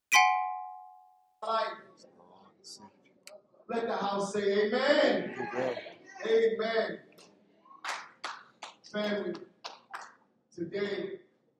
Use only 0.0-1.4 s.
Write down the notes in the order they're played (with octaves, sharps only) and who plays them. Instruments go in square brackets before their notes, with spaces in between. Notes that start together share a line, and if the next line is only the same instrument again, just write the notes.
[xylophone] F#5 G#5 C6 B6 D7 D#7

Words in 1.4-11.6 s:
life. Let the house say amen. Amen. amen. Family, today